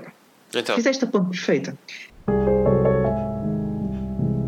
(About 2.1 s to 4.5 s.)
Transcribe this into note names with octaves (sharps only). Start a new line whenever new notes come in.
C2 G#4
G#4 C5
C3 F#3 A4 C#5
A4 C#5
G#2 E5 G#5
D#3 G#3
C2
C3 E3 G#3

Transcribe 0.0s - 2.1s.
pá. Então, Fizeste a ponte perfeita.